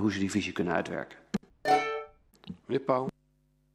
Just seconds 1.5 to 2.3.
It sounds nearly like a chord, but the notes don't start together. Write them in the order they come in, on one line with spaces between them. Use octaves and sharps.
D5 F#5 A4 G5